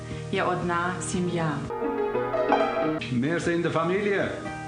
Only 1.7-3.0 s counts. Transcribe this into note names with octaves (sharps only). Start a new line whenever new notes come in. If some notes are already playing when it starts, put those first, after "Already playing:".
Already playing: B2 G#4 A#4
A#3 C#4
G#4
B2 B4
E5
D#5
A#3 C#4 G5
E5
D#3